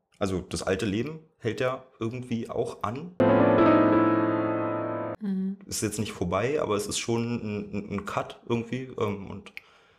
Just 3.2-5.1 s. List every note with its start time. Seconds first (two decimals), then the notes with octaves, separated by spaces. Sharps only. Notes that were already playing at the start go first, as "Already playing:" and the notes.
Already playing: A2 F3 B3 C4
3.29 C#4
3.40 D4
3.58 E4
3.66 D#4
3.92 E4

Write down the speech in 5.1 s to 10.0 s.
Mhm. Ist jetzt nicht vorbei, aber es ist schon ein, ein Cut irgendwie. Ähm, und